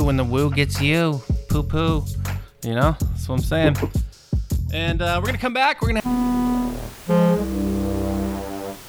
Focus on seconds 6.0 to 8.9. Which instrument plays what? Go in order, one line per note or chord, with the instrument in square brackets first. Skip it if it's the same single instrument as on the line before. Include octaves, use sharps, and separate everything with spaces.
[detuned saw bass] D#1 [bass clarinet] B3
[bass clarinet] F3 [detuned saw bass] G#3
[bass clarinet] C2
[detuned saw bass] G2